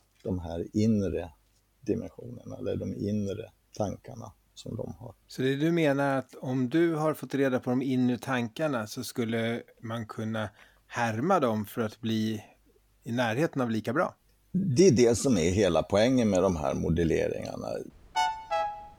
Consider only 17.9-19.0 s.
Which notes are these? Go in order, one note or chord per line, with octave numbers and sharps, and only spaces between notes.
F#5 A5
E5 G#5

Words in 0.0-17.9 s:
de här inre dimensionerna, eller de inre tankarna som de har. Så det du menar att om du har fått reda på de inre tankarna så skulle man kunna härma dem för att bli i närheten av lika bra? det är det som är hela poängen med de här modelleringarna.